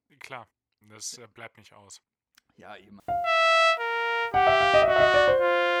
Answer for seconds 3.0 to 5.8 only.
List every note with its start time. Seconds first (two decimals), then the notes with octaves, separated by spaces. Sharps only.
3.08 F5
3.26 E5
3.80 A#4
4.34 G4 F#5
4.47 E5
4.61 F5
4.74 D#5
4.82 E5
4.87 F#4 D#5
4.96 E5
5.00 D#5
5.14 D5
5.28 C5
5.41 F4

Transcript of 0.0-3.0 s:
Ja, klar. Das äh, bleibt nicht aus. Ja, eben.